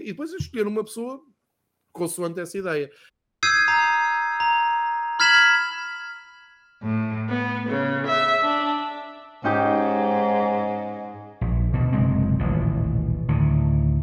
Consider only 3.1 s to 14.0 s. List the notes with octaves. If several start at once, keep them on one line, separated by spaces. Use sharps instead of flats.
D#6 E6 G6 G#6 C7 D#7
A#5
A#5
B5 F6 G#6 B6 E7 F#7
A2
B3
C#3
E5
D4
G#2 C#4 D#4 G4
A#1
D2 B2
F#1 C3 G#3 C4
D#1 A1 B2
D2 A2 D#3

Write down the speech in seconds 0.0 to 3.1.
E depois escolher uma pessoa consoante essa ideia.